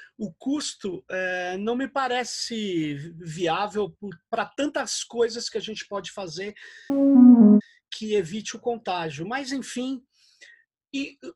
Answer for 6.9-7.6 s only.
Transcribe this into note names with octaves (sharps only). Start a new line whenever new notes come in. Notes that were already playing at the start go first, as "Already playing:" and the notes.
Already playing: C#4
B3
A#3
G#3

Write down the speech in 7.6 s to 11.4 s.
que evite o contágio. Mas, enfim, e